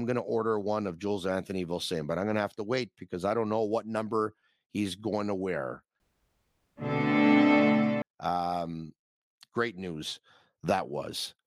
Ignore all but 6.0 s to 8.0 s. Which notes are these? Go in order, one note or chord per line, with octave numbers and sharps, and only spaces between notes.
B2 D3 A3 C4 D4 A4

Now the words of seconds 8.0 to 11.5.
Um, great news that was.